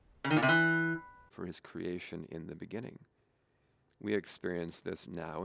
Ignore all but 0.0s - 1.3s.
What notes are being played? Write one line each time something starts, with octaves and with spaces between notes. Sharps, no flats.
C#3
D#3
A#2
C3
E3